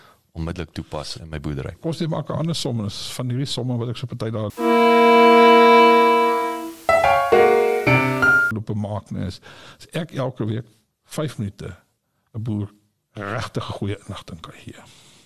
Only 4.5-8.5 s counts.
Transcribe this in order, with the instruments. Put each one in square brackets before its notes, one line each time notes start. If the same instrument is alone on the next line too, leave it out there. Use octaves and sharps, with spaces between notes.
[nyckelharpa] A#3 E4
[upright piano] E5
C#5 F5 G5 G#5
G#3 A#3 F#4
C3 D4 C#7 D7
F6